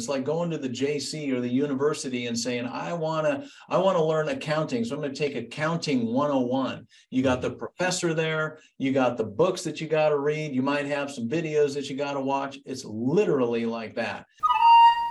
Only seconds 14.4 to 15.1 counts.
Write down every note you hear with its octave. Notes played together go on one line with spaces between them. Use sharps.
D#6
B5
A5
A#5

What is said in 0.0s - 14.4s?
It's like going to the JC or the university and saying, I want to, I want to learn accounting. So I'm going to take accounting 101. You got the professor there, you got the books that you got to read, you might have some videos that you got to watch. It's literally like that.